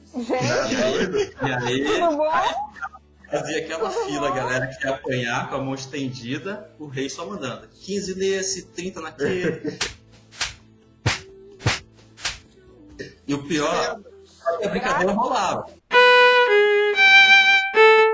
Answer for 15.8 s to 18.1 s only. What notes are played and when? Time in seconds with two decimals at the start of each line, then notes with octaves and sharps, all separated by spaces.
15.92 B4
16.49 G#4
16.95 G5
17.75 A4